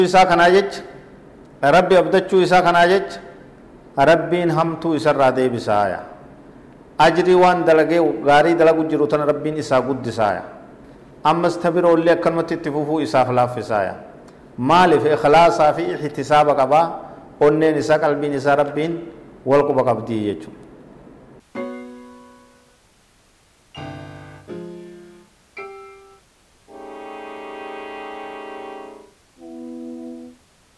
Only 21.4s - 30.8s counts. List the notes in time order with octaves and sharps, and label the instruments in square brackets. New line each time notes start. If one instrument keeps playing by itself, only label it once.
[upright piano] B3 F#4 C#5 C7
[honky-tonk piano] G1 C2 G5 F7
F3 G#3
G4 E6 C7 D7
[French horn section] G3 A3 C#4 D#4 G4 G#4
B3 E4